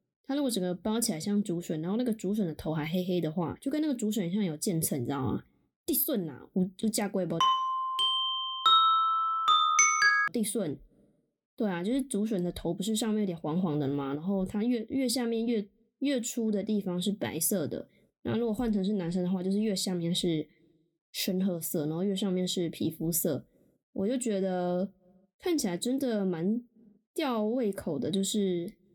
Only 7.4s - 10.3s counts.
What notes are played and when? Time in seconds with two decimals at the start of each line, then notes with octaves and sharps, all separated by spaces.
7.41 C6
7.99 G7
8.66 E6
9.48 D#6
9.79 C#7
10.02 G#6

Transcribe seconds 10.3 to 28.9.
地笋，对啊，就是竹笋的头不是上面有点黄黄的吗？然后它越越下面越越粗的地方是白色的，那如果换成是男生的话，就是越下面是深褐色，然后越上面是皮肤色，我就觉得看起来真的蛮吊胃口的，就是。